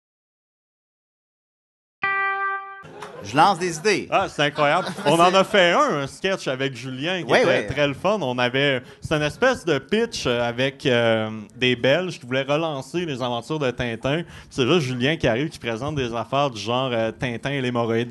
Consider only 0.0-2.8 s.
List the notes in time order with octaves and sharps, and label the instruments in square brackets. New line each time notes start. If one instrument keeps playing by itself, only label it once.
[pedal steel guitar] G4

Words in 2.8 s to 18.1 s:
Je lance des idées. Ah, c'est incroyable. On en a fait un, un sketch avec Julien qui Ouais, était très le fun. On avait. C'est une espèce de pitch avec euh, des Belges qui voulaient relancer les aventures de Tintin. C'est juste Julien qui arrive qui présente des affaires du genre euh, Tintin et l'hémorroïde